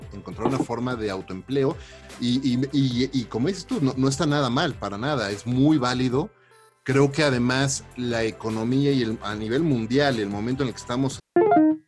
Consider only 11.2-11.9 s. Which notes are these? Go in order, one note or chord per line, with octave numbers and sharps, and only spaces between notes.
F4
A4
G#4
F5
D#4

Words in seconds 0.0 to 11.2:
encontrar una forma de autoempleo y, como dices tú, no, está nada mal, para nada, es muy válido. Creo que además la economía y a nivel mundial, el momento en el que estamos